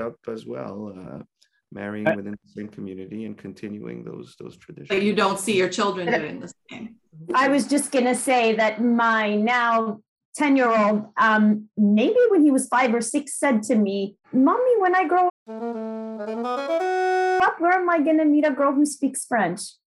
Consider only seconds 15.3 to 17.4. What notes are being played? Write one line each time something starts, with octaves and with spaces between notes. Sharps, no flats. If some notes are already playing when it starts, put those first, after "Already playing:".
A3
A#3
A3
G#3
A3
A#3
B3
C#4
E4
F#4